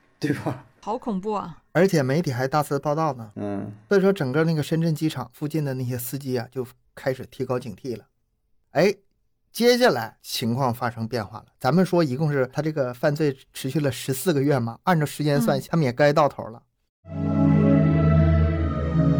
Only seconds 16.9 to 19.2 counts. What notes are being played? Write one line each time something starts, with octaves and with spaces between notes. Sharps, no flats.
F#2 D#3 G#3 C#4 E5
E2 D#3 A3 E4
D#2 C#3 E3 D#5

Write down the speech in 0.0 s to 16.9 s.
对吧？好恐怖啊！而且媒体还大肆报道呢，嗯所以说整个那个深圳机场附近的那些司机啊，就开始提高警惕了。哎，接下来情况发生变化了。咱们说一共是他这个犯罪持续了十四个月嘛，按照时间算，嗯他们也该到头了。